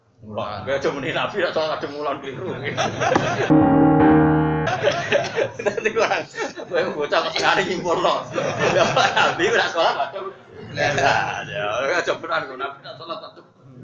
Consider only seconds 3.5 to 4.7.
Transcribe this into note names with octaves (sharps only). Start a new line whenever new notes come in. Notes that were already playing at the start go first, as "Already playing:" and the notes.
Already playing: D#2 D#3 C#4
D#2
D#3
D#2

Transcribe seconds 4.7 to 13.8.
Nanti orang, gue bocah sekali nyimpul loh. Nabi udah sholat madep. Ya, ya coba gue Nabi udah sholat madep.